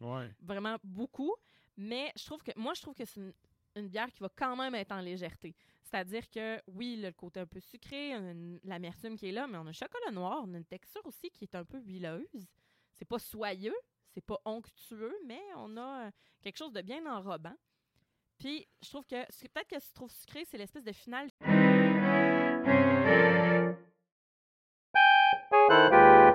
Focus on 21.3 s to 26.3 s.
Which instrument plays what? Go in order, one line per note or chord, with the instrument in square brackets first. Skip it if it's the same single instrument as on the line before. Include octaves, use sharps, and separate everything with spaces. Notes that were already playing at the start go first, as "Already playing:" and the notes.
[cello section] D#3 G3 C4 D#4 E4 B4
B3 C#4 E4
G2 C3 C#4 C5 C#5
F3 C#4 A4 A#4 D5
[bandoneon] G5 G#5 G6
G#4 C#5 G#5
D#3 E4 A4 C5 F#6
D#2 G#3 F4 G4 B4 G5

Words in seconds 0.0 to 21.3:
Ouais. Vraiment beaucoup. Mais je trouve que moi, je trouve que c'est une, une bière qui va quand même être en légèreté. C'est-à-dire que, oui, le côté un peu sucré, l'amertume qui est là, mais on a un chocolat noir, on a une texture aussi qui est un peu huileuse. C'est pas soyeux, c'est pas onctueux, mais on a euh, quelque chose de bien enrobant. Puis, je trouve que ce que- peut-être que ce trouve sucré, c'est l'espèce de finale